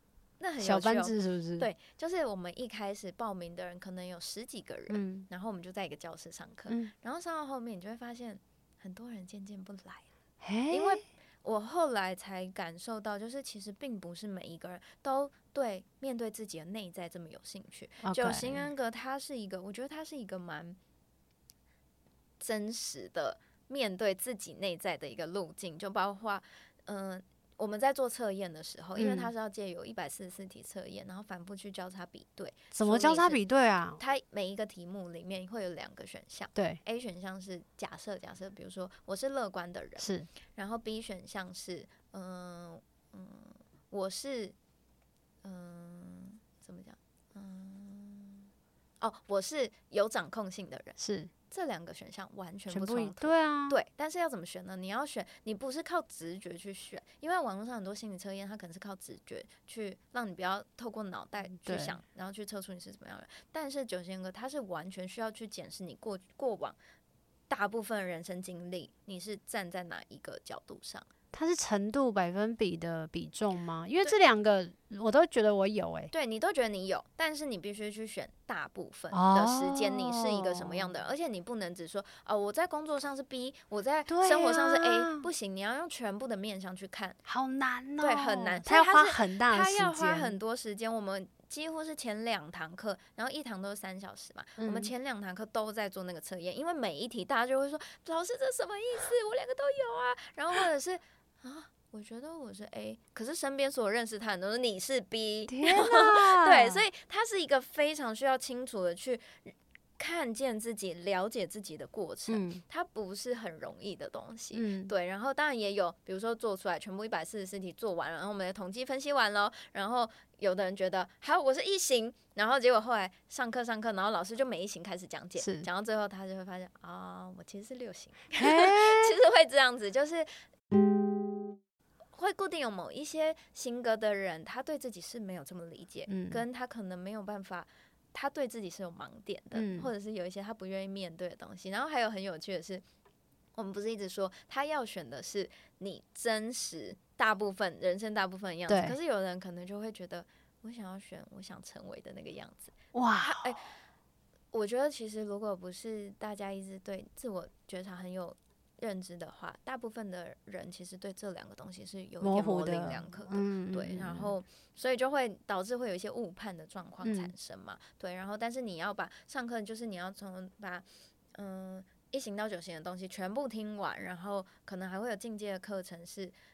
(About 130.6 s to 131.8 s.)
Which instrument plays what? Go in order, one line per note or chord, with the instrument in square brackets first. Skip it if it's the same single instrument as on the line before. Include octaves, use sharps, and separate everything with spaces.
[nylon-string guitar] G#3 G4